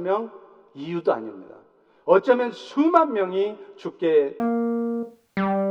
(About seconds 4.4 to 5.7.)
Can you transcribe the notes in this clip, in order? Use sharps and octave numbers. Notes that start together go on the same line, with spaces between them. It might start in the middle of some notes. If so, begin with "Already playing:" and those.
Already playing: A#3
G3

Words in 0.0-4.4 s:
명 이유도 아닙니다. 어쩌면 수만 명이 죽게